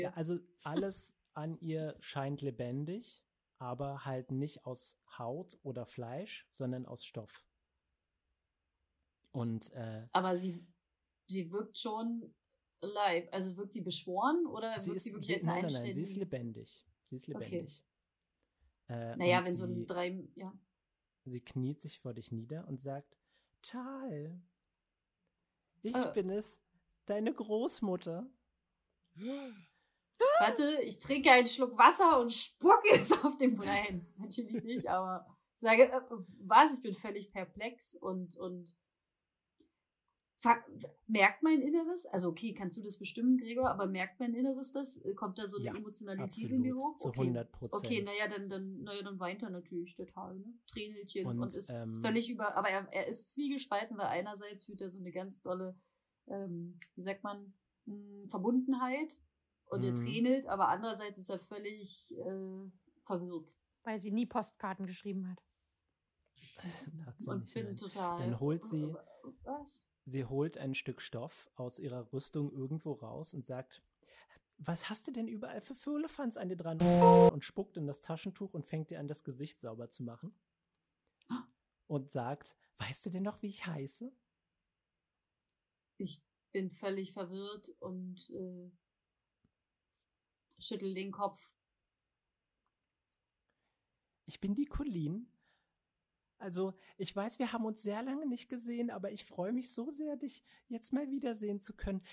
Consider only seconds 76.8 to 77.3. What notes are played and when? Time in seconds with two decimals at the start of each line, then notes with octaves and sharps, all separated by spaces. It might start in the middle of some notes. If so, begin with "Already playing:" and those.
Already playing: F3
77.01 A#4 A#5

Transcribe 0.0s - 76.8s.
Ja, also alles an ihr scheint lebendig, aber halt nicht aus Haut oder Fleisch, sondern aus Stoff. Und äh, Aber sie, sie wirkt schon alive. Also wirkt sie beschworen oder sie wirkt ist, sie wirklich sie, als nein, nein, ein nein, sie ist lebendig. Sie ist Okay. lebendig. Äh, Naja, wenn so sie, ein drei, ja. sie kniet sich vor dich nieder und sagt, Tal, ich Äh. bin es, deine Großmutter. Warte, ich trinke einen Schluck Wasser und spucke es auf den Brian. Natürlich nicht, aber sage, äh, was, ich bin völlig perplex und, und merkt mein Inneres, also okay, kannst du das bestimmen, Gregor, aber merkt mein Inneres das? Äh, Kommt da so eine Ja, Emotionalität in mir Absolut, hoch? zu okay. 100 Prozent. Okay, naja, dann, dann, naja, dann weint er natürlich total, ne? Tränelchen und, Und, ist ähm, völlig über, aber er, er ist zwiegespalten, weil einerseits fühlt er so eine ganz dolle, ähm, wie sagt man, mh, Verbundenheit und er Mhm. tränelt, aber andererseits ist er völlig äh, verwirrt Weil sie nie Postkarten geschrieben hat. Hat sie und nicht, bin nein. total. Dann holt sie- Was? Sie holt ein Stück Stoff aus ihrer Rüstung irgendwo raus und sagt, was hast du denn überall für Firlefanz an dir dran?